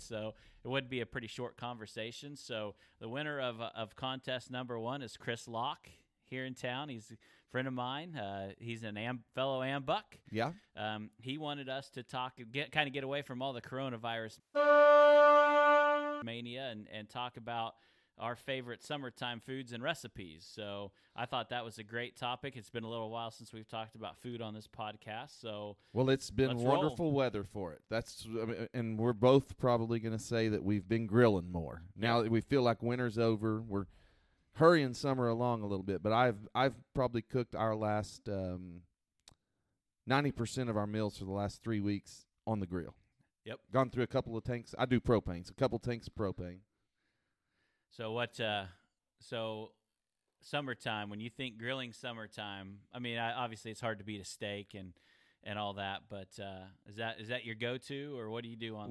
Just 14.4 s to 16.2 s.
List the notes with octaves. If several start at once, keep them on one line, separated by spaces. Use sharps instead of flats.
D4 D5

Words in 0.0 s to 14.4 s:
So it would be a pretty short conversation. So the winner of of contest number one is Chris Locke here in town. He's a friend of mine. Uh, he's an Am- fellow Ambuck. Yeah. Um, he wanted us to talk, get kind of get away from all the coronavirus